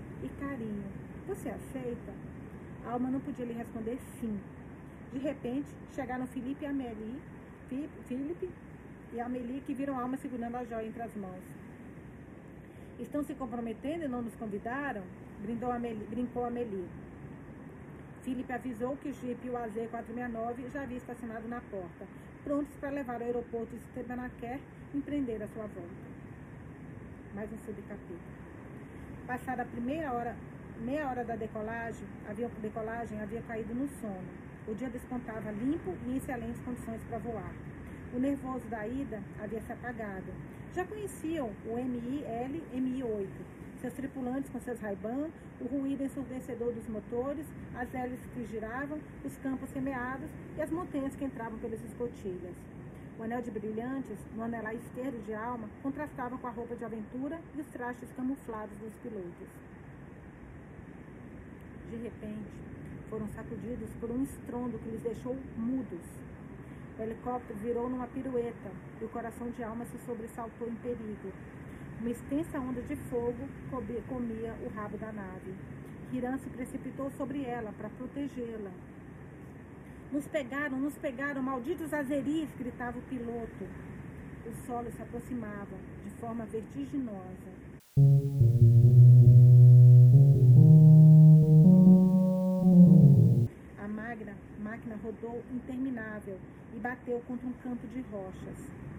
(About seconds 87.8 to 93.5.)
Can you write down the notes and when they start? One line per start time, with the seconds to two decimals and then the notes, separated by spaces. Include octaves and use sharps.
87.97 C#3
88.40 A#2
88.61 A#2
88.83 B2
89.21 A#2
89.26 B2
90.13 C#3
90.35 B2
90.56 D#3
91.43 D#3
91.64 F#3
91.86 F#3
92.63 F#3
92.73 F3
92.87 D#3
93.02 C#3
93.16 A#2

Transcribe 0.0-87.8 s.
e carinho. Você aceita? A alma não podia lhe responder sim, de repente, chegaram Felipe e Amelie, Felipe e Amelie, que viram a alma segurando a joia entre as mãos. Estão se comprometendo e não nos convidaram? Brindou Amelie, brincou Amelie. Felipe avisou que o Jeep o AZ469 já havia estacionado na porta, prontos para levar ao aeroporto de Stebanaker e empreender a sua volta. Mais um subcapítulo. Passada a primeira hora, meia hora da decolagem, havia, decolagem havia caído no sono. O dia despontava limpo e em excelentes condições para voar. O nervoso da ida havia se apagado. Já conheciam o MIL MI-8, seus tripulantes com seus raiban, o ruído ensurdecedor dos motores, as hélices que giravam, os campos semeados e as montanhas que entravam pelas escotilhas. O anel de brilhantes, no anelar esquerdo de alma, contrastava com a roupa de aventura e os trastes camuflados dos pilotos. De repente, foram sacudidos por um estrondo que lhes deixou mudos. O helicóptero virou numa pirueta e o coração de Alma se sobressaltou em perigo. Uma extensa onda de fogo comia o rabo da nave. Hiram se precipitou sobre ela para protegê-la. Nos pegaram, nos pegaram, malditos azeris! gritava o piloto. O solo se aproximava de forma vertiginosa.